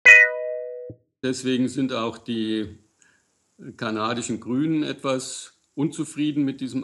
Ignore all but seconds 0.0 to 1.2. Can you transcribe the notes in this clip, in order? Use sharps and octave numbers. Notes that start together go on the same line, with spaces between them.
B4 D#5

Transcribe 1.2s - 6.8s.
deswegen sind auch die kanadischen Grünen etwas unzufrieden mit diesem